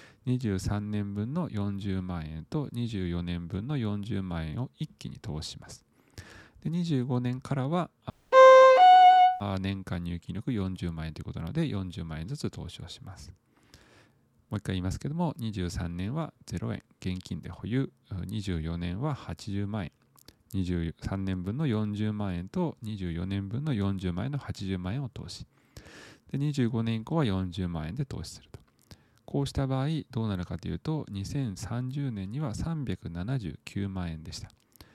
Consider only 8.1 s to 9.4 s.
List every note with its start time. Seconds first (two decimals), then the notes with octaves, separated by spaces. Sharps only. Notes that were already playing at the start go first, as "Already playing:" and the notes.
8.34 C5
8.80 F#5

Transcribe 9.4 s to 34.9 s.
年間入金力40万円ということなので40万円ずつ投資をします。もう一回言いますけども23年は0円。現金で保有。24年は80万円。23年分の40万円と24年分の40万円の80万円を投資。で25年以降は40万円で投資すると。こうした場合どうなるかというと2030年には379万円でした。